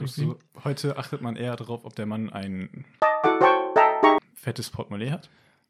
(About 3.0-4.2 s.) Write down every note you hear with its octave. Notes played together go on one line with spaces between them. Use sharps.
D#5 A5 D6
E4 F#4 A4 F#5 D6
F#4 C5 C#5 G5 A5 C#6
A4 D#5 E5 G5 A5 A#5
D#4 G4 G#4 E5 A#5 C#6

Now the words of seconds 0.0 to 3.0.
irgendwie. So, heute achtet man eher darauf, ob der Mann ein